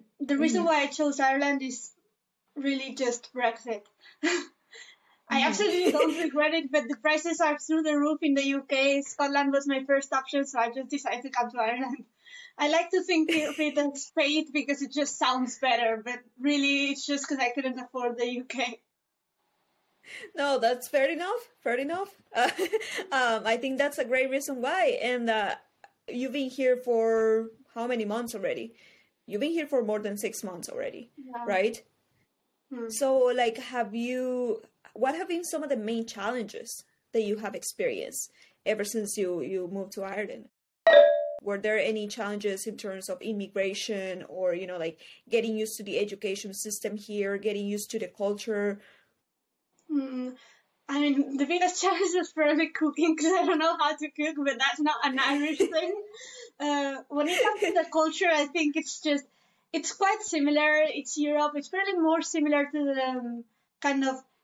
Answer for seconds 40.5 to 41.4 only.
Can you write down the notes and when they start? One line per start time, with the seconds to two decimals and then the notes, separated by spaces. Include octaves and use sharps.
40.87 E5
40.93 D5